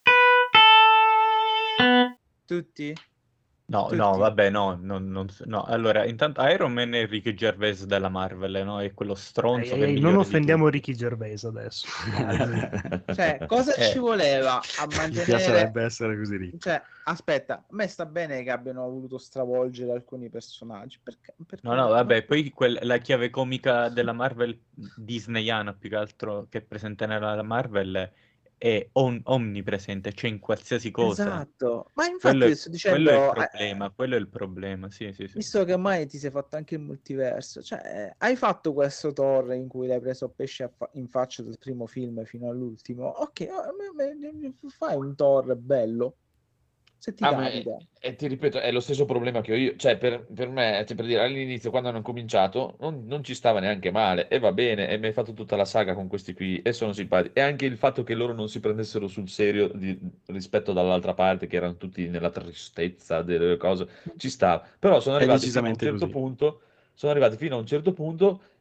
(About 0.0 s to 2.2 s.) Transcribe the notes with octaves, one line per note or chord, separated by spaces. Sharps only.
B4
A4
B3